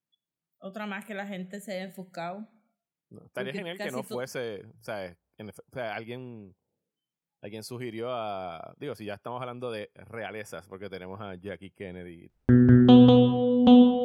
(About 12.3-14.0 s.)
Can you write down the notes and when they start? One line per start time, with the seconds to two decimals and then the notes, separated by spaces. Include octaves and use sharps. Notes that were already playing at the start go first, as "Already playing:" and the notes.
12.49 B2
12.69 B2
12.89 B3
13.08 B3
13.67 B3